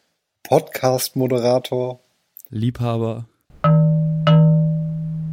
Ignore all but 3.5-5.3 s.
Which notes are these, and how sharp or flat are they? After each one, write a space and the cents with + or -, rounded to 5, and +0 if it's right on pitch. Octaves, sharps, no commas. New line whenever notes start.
D#3 +25
D#3 +35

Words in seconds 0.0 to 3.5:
Podcast-Moderator, Liebhaber.